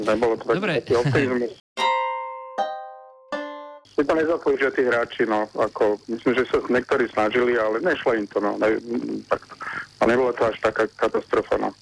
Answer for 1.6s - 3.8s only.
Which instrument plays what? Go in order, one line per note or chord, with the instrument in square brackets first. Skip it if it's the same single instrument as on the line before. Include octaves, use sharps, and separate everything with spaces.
[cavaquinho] C5 A#5 B5
[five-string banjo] D#5 G5
D4 C5 D5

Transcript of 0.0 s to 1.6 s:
nebolo to taký optimizmus.